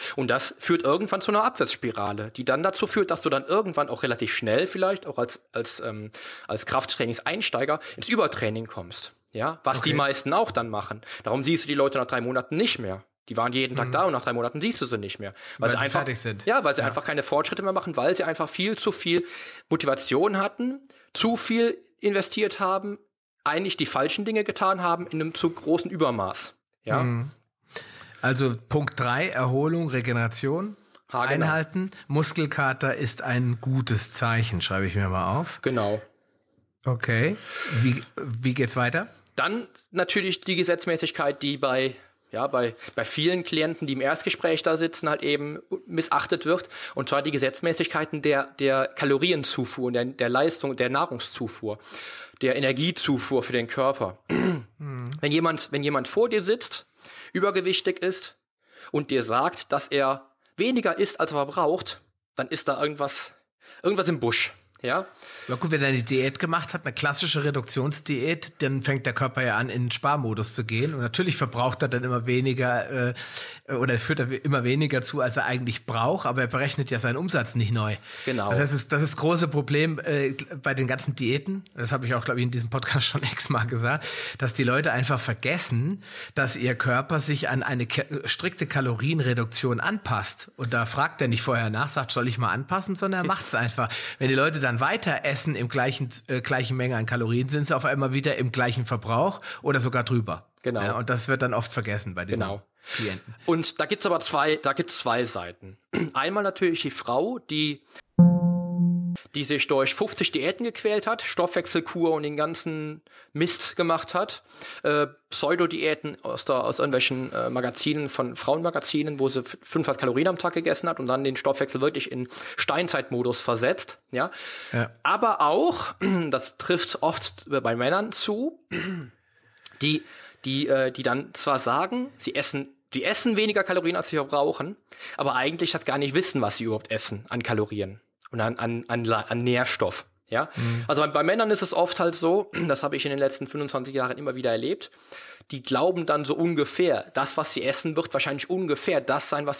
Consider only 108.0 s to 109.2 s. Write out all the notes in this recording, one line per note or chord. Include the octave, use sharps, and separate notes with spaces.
F3